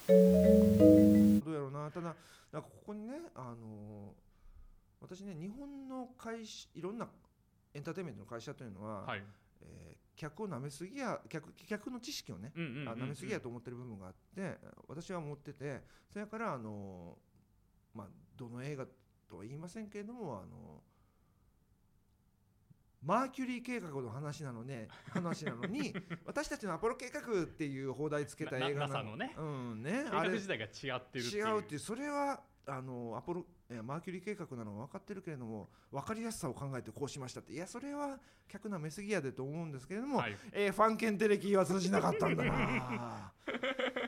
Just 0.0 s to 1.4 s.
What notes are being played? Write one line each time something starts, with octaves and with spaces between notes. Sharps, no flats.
F#3 A4 C#5
E2
D#5
G#3 A4 C#5
G#2
D#4 B4 D#5
G#3
G#3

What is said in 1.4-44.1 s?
どうやろうな。ただなんかここにねあのー私ね日本の会社いろんなエンターテインメントの会社というのは、はい。えー客を舐めすぎや客客の知識をねうんうんうんうん。あ舐めすぎやと思ってる部分があって私は思っててそれからあのまあどの映画とは言いませんけれどもあのマーキュリー計画の話なのね話なのに私たちのアポロ計画っていう放題つけた映画なの。ね。うんね。計画自体が違ってる違うっていう。それはあのアポロえーマーキュリー計画なのは分かってるけれども分かりやすさを考えてこうしましたって。いやそれは客なめすぎやでと思うんですけれども、はい。えーファン検定歴は通じなかったんだな。